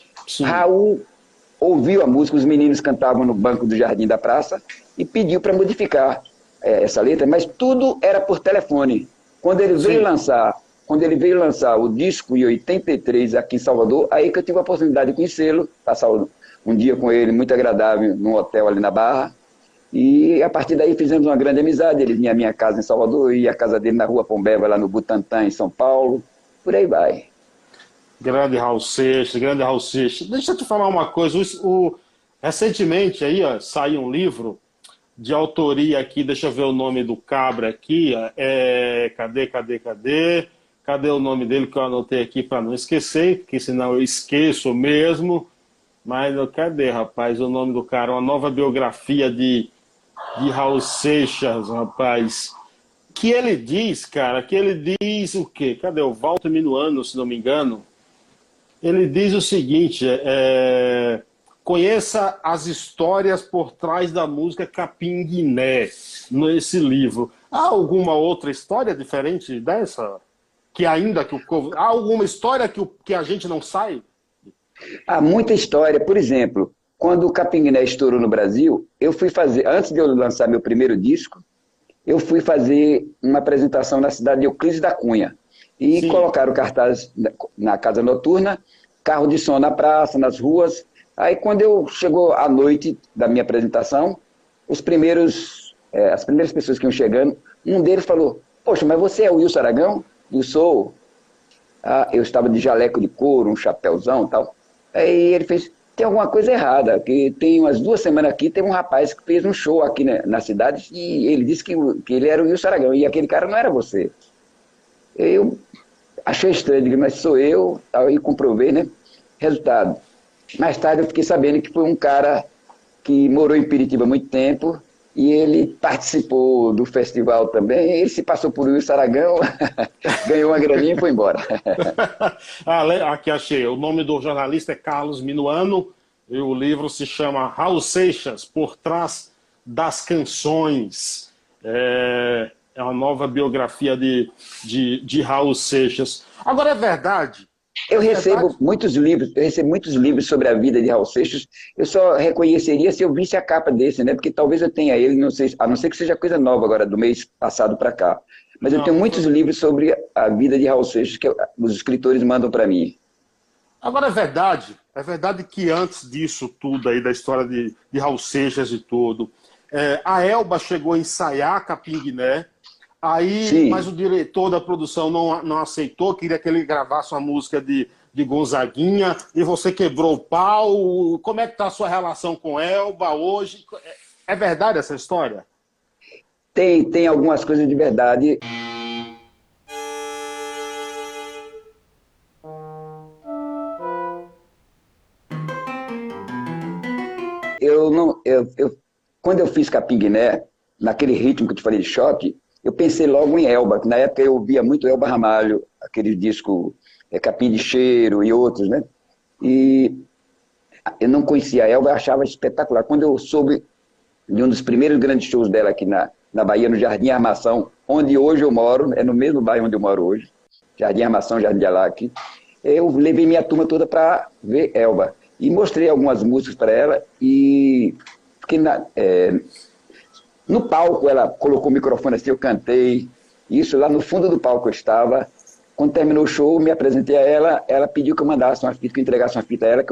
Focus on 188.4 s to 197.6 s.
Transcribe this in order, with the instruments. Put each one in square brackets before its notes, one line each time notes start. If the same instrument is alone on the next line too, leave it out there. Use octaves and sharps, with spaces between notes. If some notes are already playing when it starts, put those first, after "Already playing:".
[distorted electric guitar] A#2
[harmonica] D4 G#5 [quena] A4
[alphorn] D#3
[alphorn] D4 [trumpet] E5
[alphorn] F3 [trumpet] B4
[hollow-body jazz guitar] D#3
C5
C4
A#3
G2
B2
E3
F2
B3
F#4
F4
E5